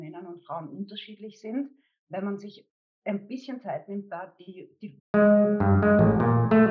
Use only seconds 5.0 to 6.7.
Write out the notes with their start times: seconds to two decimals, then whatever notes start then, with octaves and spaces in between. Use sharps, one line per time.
5.14 G#3
5.60 G2
5.83 G#3
5.99 A1
6.20 A#2
6.51 A3